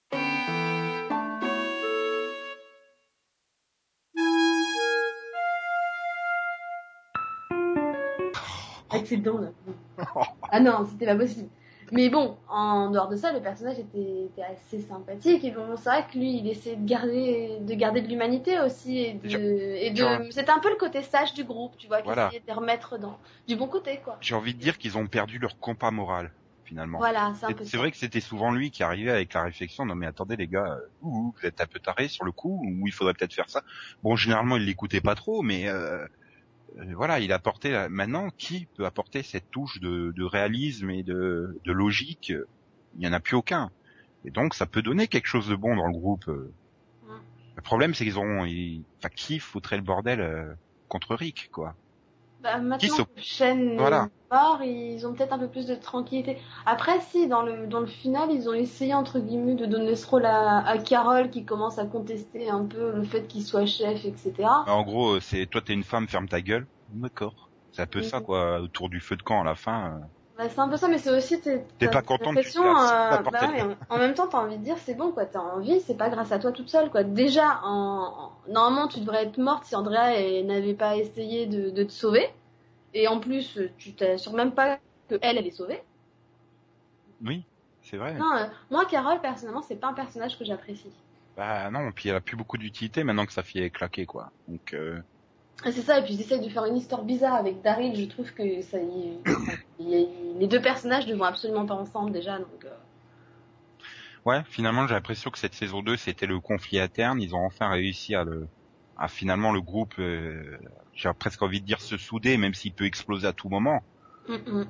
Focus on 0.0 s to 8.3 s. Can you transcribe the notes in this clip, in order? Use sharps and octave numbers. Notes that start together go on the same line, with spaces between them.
D3 B3 C#4 C#5 G5
E3 A4
A3 D4 A5
B3 E4 F#4 C#5
A4
E4 G#5
A#4
F5
E6
F4
D4
C#5
F#4